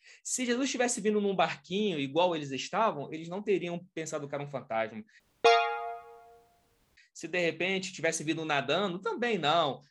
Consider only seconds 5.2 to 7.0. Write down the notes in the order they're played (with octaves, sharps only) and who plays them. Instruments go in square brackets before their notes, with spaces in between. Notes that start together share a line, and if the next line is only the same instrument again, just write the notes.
[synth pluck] A#4 F5 G#5 C#6 D#6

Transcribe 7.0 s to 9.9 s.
Se de repente tivesse vindo nadando, também não.